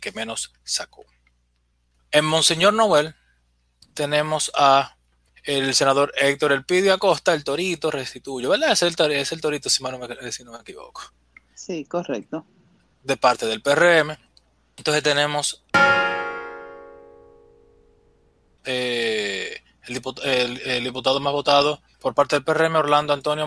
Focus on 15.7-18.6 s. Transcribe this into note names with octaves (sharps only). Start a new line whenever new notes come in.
C#4 F4 F#4 G#4 A#4 C5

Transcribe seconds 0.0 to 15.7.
que menos sacó. En Monseñor Noel tenemos a el senador Héctor Elpidio Acosta, el Torito, restituyo, ¿verdad? Es el, es el Torito, si, no me, si no me equivoco. Sí, correcto. De parte del PRM. Entonces tenemos